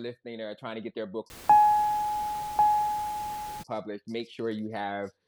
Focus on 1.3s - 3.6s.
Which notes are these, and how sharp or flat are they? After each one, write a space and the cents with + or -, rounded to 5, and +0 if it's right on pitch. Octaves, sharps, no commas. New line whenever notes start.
G#5 +20
G#5 +20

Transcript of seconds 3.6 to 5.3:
published, make sure you have